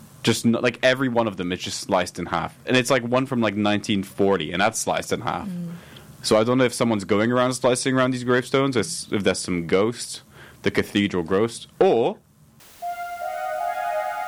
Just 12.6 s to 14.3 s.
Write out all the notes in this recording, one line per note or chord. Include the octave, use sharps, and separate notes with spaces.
F5
D#5 F#5
F5 G#5
D#5 F#5
F5
D#5